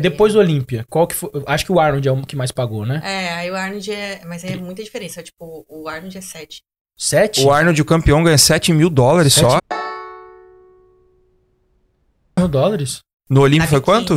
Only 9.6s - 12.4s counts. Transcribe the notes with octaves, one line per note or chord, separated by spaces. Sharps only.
F#4 A4